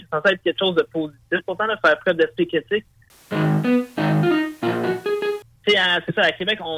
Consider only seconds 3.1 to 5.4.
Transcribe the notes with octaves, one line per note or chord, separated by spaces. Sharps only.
G#2 D#3 G#3
B3
G#2 D#3 D#4
F4
D#4
A#2 F3 F4
F#4
G#4
G#4